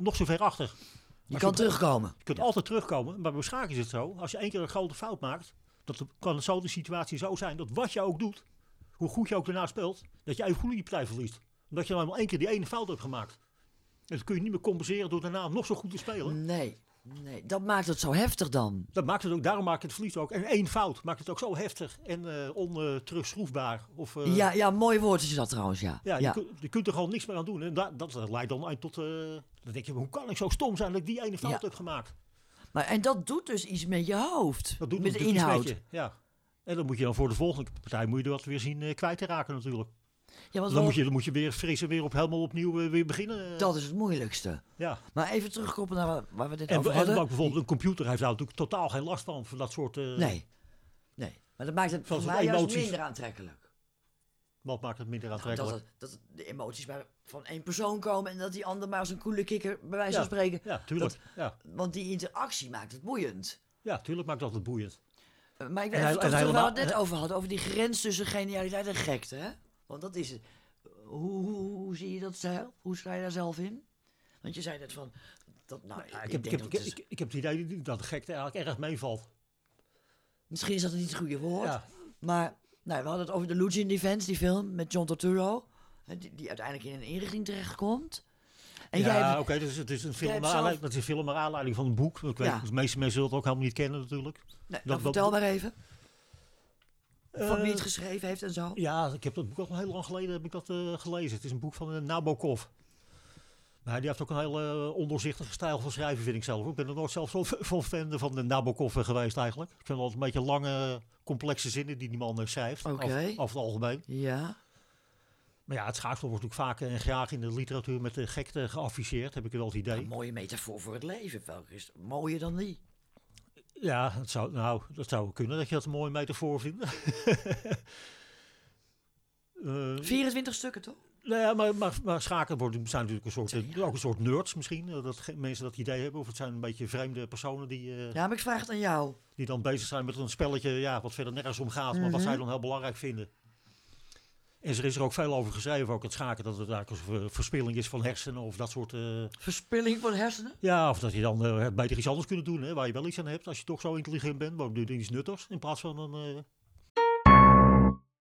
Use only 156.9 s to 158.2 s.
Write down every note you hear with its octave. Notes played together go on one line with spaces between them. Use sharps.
A#4
C2 B2 C#6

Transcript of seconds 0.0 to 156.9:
nog zo ver achter. Je als kan je- terugkomen. Je kunt altijd terugkomen, maar bij schaken is het zo. Als je één keer een grote fout maakt, dat kan zo de situatie zo zijn dat wat je ook doet, hoe goed je ook daarna speelt, dat je even goed die partij verliest. Omdat je nou maar één keer die ene fout hebt gemaakt. En dat kun je niet meer compenseren door daarna nog zo goed te spelen. Nee, nee, dat maakt het zo heftig dan. Dat maakt het ook, daarom maakt het verlies ook. En één fout maakt het ook zo heftig en eh onterugschroefbaar. Of, eh, Ja, ja, mooi woord is dat trouwens, ja. Ja, ja. Je, kunt, je kunt er gewoon niks meer aan doen. En dat, dat leidt dan uit tot... eh, dan denk je, hoe kan ik zo stom zijn dat ik die ene fout Ja. heb gemaakt? Maar, en dat doet dus iets met je hoofd. Dat doet met de iets inhoud. met je, Ja. En dan moet je dan voor de volgende partij moet je dat weer zien kwijt te raken natuurlijk. Ja, want Dan moet je, dan moet je weer frissen weer op helemaal opnieuw eh, weer beginnen. eh. dat is het moeilijkste. ja. Maar even terugkoppelen naar waar, we dit En, over en hadden. ook bijvoorbeeld een computer heeft daar natuurlijk totaal geen last van. Van dat soort... eh, Nee, nee. Maar dat maakt het voor mij juist emoties. minder aantrekkelijk. Wat maakt het minder Dat, aantrekkelijk? dat het de emoties maar van één persoon komen en dat die ander maar als een koele kikker, bij wijze van ja, spreken. ja, tuurlijk. ja. Want die interactie maakt het boeiend. ja, tuurlijk maakt dat het boeiend. Maar ik En even en terug waar we het net over hadden. Over die grens tussen genialiteit en gekte. Hè? Want dat is het. Hoe, hoe, hoe zie je dat zelf? Hoe sta je daar zelf in? Want je zei net van... Dat, nou, Ja, ik, heb, ik, denk heb, dat ik, is- ik, heb het idee dat de gekte eigenlijk erg meevalt. Misschien is dat niet het goede woord. Ja. Maar nou, we hadden het over de Lucian Defense, die film met John Turturro. Die, die uiteindelijk in een inrichting terechtkomt. En ja, oké, dus het is een film, zelf- dat is een film naar aanleiding van een boek. Ik weet, Ja. De meeste mensen zullen het ook helemaal niet kennen natuurlijk. nee, dat- dan dat- vertel maar even. Van wie Eh, het geschreven heeft en zo. Ja, ik heb dat boek al heel lang geleden heb ik dat, eh, gelezen. Het is een boek van uh, Nabokov. Maar die heeft ook een hele eh, ondoorzichtige stijl van schrijven, vind ik zelf. Ik ben er nooit zelf zo van fan van de Nabokov eh, geweest eigenlijk. Ik vind het altijd een beetje lange, complexe zinnen die die man eh, schrijft. Oké. Over, over het algemeen. Ja. Maar ja, het schaakspel wordt natuurlijk vaak en graag in de literatuur met de gekte geafficheerd, heb ik wel het idee. Een mooie metafoor voor het leven. Welke is mooier dan die? Ja, dat zou, nou, dat zou kunnen dat je dat een mooie metafoor vindt. Eh, 24 stukken toch? Nou ja, maar, maar, maar schaken worden, zijn natuurlijk een soort, ook een soort nerds misschien. Dat mensen dat idee hebben. Of het zijn een beetje vreemde personen die, eh, Ja, maar ik vraag het aan jou. die dan bezig zijn met een spelletje ja, wat verder nergens om gaat. Maar wat zij dan heel belangrijk vinden. En er is er ook veel over geschreven, ook het schaken. Dat het eigenlijk een ver- verspilling is van hersenen of dat soort... eh, Verspilling van hersenen? ja, of dat je dan eh, beter iets anders kunt doen. Hè, waar je wel iets aan hebt als je toch zo intelligent bent. Waarom doe je iets nuttigs in plaats van een... eh,